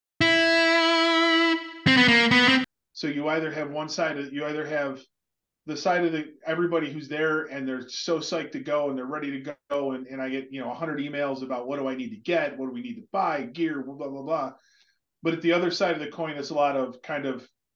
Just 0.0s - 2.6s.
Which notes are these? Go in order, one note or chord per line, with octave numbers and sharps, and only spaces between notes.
E4
C4
B3
A#3
B3
C4